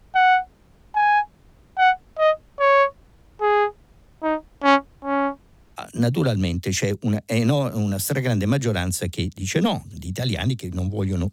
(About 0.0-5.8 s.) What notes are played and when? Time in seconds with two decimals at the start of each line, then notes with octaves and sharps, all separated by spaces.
0.15 F#5
0.95 G#5
1.78 F#5
2.18 D#5
2.60 C#5
3.41 G#4
4.23 D#4
4.63 C#4
5.05 C#4